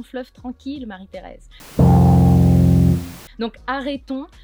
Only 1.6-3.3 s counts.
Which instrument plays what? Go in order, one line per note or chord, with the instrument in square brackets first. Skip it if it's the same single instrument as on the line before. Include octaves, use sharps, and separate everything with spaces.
[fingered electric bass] C2 F2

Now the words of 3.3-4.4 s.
Donc arrêtons